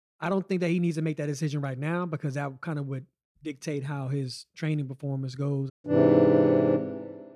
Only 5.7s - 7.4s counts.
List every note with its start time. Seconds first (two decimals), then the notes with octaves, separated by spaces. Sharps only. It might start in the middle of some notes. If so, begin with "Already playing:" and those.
5.87 G#2 C3 E3 D4